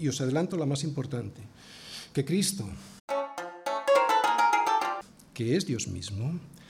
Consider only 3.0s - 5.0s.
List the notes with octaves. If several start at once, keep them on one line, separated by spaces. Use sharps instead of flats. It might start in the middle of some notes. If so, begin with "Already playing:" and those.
A3 C#4
F3
A3 C#4
C#5
D#3 A#4 C5
A4 B4
G3 A#3 G#4 A#4
G#4 A#4
D#3 G#4 A#4
G4 A4
G3 A#3 F4 G4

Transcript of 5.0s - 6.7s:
que es Dios mismo,